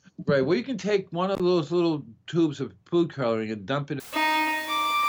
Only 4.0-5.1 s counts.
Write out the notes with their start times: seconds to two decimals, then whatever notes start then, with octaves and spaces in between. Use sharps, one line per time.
4.13 D#4
4.68 D6